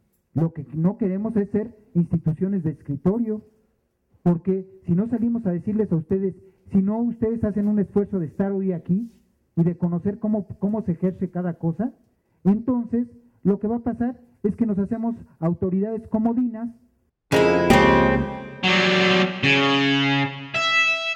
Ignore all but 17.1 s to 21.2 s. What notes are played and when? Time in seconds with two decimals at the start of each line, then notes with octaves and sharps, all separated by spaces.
17.32 F2 C#3 G#3 A#3 E4
17.70 C#2 C#3 G#3 A#3 C4 G4
18.63 F#3 G3
19.43 C#3
20.54 E5